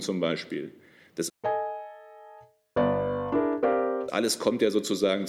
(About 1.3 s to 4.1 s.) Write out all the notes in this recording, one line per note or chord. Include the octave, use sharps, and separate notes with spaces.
A4 D#5 G#5
G1 B3 D5
D4 E4 G#4 A#4
C4 G4 A#4 D5 F5